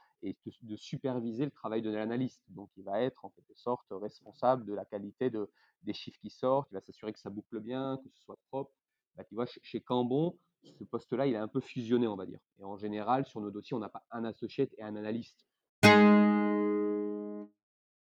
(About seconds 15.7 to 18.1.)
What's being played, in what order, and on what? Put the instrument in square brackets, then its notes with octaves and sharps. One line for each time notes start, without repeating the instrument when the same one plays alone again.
[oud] G#3 D#4 G#4